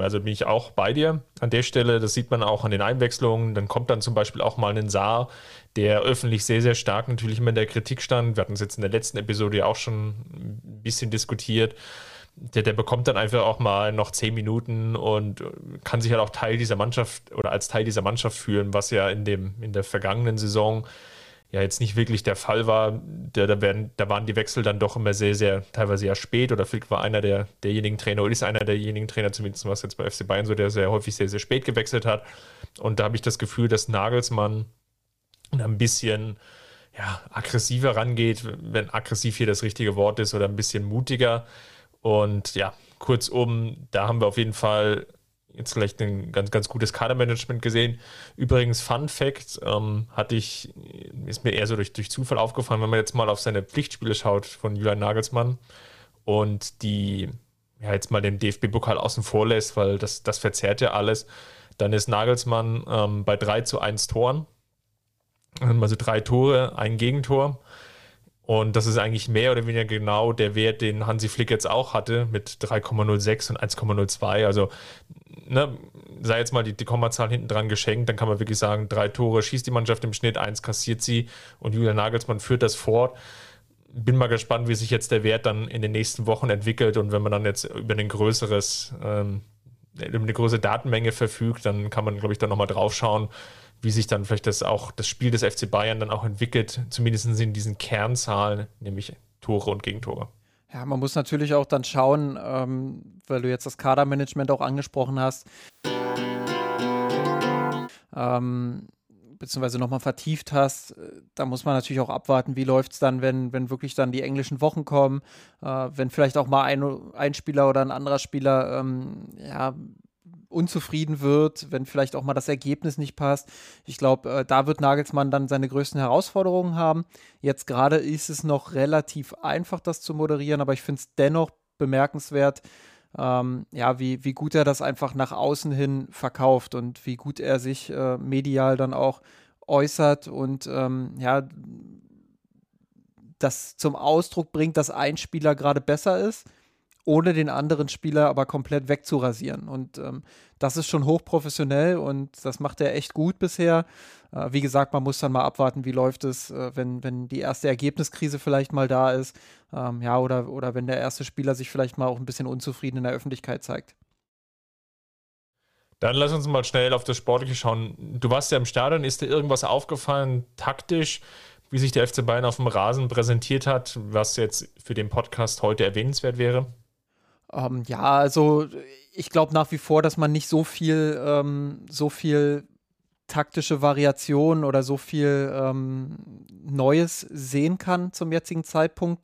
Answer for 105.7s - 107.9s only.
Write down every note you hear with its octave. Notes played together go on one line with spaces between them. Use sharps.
B2 G3 B3 D4
B2 G3 B3
B2 G3 B3 F4
B2 G3 B3
D3 F3 B3 G4
F4
D3 F3 B3 F4
B3